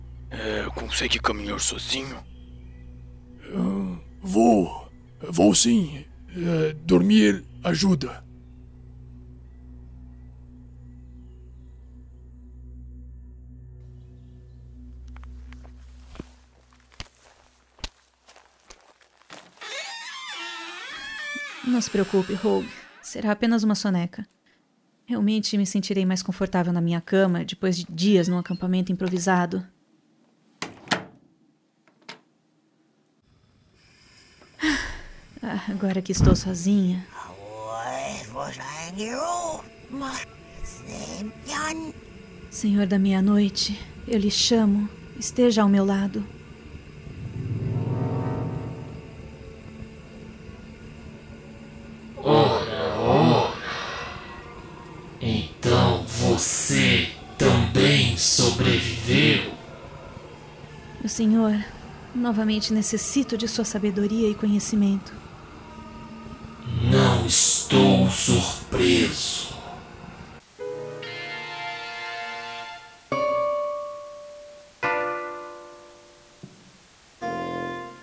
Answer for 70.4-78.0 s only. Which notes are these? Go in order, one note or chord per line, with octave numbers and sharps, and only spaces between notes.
A#2 D3 D#4 G#4 B4
F4 A#4 F5 A5
C#5 D5
D4 F4 B4
F1 A#3 F4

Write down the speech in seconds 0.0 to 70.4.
É, consegue caminhar sozinho? Ah, vou. Vou sim. É, dormir ajuda. Não se preocupe, Rogue. Será apenas uma soneca. Realmente me sentirei mais confortável na minha cama depois de dias num acampamento improvisado. Ah, agora que estou sozinha. Senhor da meia-noite, eu lhe chamo. Esteja ao meu lado. Senhor, Novamente necessito de sua sabedoria e conhecimento. Não estou surpreso.